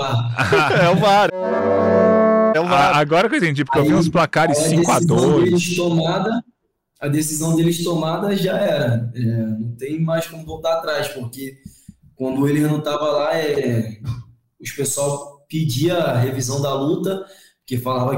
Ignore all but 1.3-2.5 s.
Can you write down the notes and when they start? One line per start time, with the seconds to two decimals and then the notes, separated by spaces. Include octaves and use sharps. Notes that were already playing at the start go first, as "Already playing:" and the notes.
Already playing: F#3
1.41 G2 A3
1.49 G3 A#3
1.58 G2 A3
1.67 G3
1.75 F#3 A3